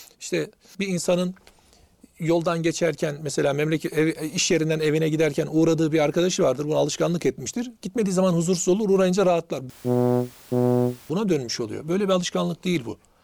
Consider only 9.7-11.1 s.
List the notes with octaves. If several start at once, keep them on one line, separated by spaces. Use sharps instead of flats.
B2
B2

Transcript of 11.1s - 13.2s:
Buna dönmüş oluyor. Böyle bir alışkanlık değil bu.